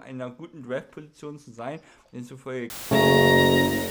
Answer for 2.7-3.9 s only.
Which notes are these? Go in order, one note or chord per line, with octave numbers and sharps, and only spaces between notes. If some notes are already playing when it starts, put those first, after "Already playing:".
F#1 C#3 A3 C#4 A#5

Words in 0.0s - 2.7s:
einer guten Draft-Position zu sein. Demzufolge